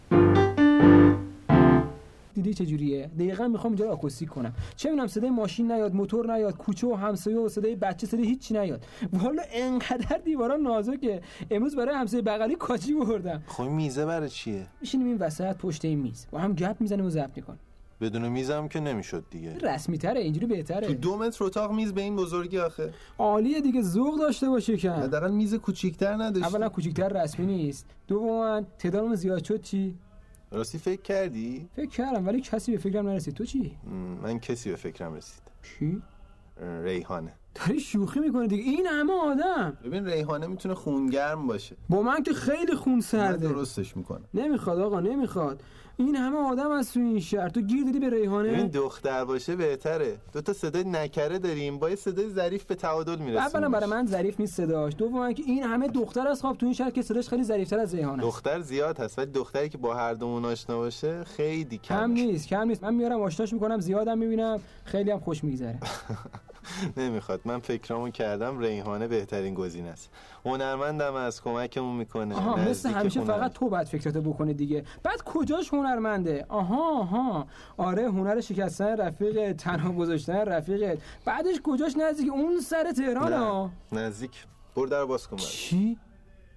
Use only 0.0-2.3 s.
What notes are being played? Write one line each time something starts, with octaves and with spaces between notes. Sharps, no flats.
G1 G2 F3 F4
G4
D4
G1 G2 F3
D2 C3 F3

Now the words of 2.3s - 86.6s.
دیدی چجوریه؟ دقیقا می‌خوام اینجا آکوستیک کنم. چه می‌دونم صدای ماشین نیاد موتور نیاد کوچه و همسایه و صدای بچه صدای هیچی نیاد. والا انقدر دیوارا نازکه. امروز برای همسایه بغلی کاچی بردم. خب میزه برای چیه؟ میشینیم این وسط پشت این میز. با هم گپ می‌زنیم و ضبط می‌کنیم. بدون میزم که نمی‌شد دیگه. رسمی تره اینجوری تو بهتره دو متر اتاق میز به این بزرگی آخه. عالیه دیگه ذوق داشته باشه کم حداقل میز کوچیکتر نداشتی. اولا کوچیکتر رسمی نیست. دوما تعدادمون زیاد شد چی؟ راستی فکر کردی؟ فکر کردم ولی کسی به فکرم نرسید. تو چی؟ من کسی به فکرم رسید. چی؟ ریحانه. داری شوخی می‌کنه دیگه. این همه آدم. ببین ریحانه می‌تونه خونگرم باشه. با من که خیلی خون سرده. درستش می‌کنم. نمی‌خواد آقا نمی‌خواد. این همه آدم از تو این شهر. تو گیر دادی به ریحانه؟ دختر باشه بهتره. دو تا صدای نکره داریم. با یه صدای ظریف به تعادل می‌رسیم. اولا برای من ظریف نیست صداش. دوما که این همه دختر از خواب تو این شهر که صداش خیلی ظریفتر از ریحانه. دختر زیاد هست ولی دختری که با هر دومون آشنا باشه خیلی کم کم نیست کم نیست. من میارم آشناش می‌کنم زیادم می‌بینم. خیلی هم خوش میگذره. نمی‌خواد. من فکرامو کردم ریحانه بهترین گزینه است. هنرمندم از کمکمون می‌کنه آها مثل همیشه هنر. فقط تو باید فکراتو بکنه دیگه. بعد کجاش هنرمنده؟ آها آها. آره هنر شکستن رفیق تنها گذاشتن رفیقت بعدش کجاش نزدیک؟ اون سر تهران ها؟ نزدیک. برو در باز کن. چی؟